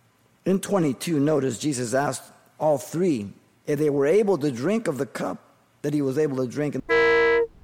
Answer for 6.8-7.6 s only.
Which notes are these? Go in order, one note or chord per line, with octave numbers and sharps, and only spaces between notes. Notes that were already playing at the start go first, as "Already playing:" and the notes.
E4 A#4